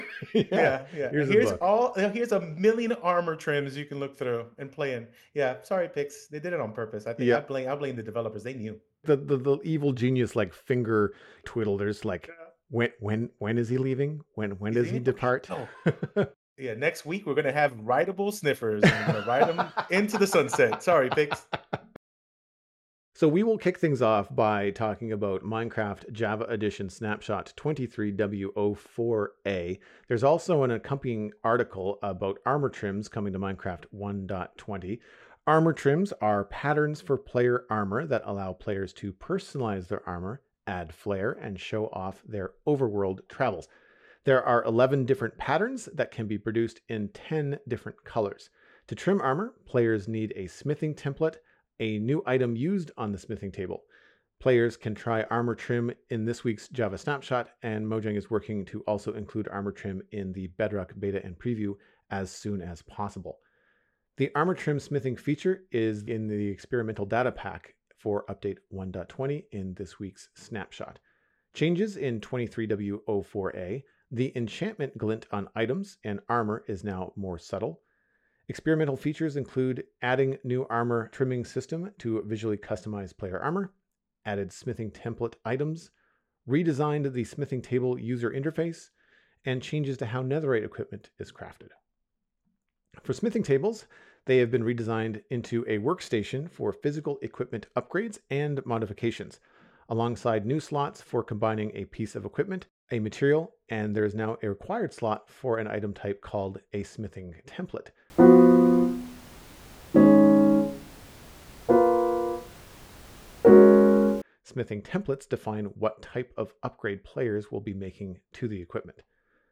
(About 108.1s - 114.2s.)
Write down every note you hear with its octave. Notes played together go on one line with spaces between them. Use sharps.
F3 B3 F#4
D#3 G#3 C#4
A#3 F4 B4
G#3 C#4 F#4 A#4